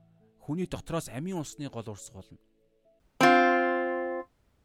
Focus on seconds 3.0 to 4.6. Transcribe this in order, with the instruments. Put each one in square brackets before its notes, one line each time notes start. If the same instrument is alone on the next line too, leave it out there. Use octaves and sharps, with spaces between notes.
[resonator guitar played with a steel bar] C4 F4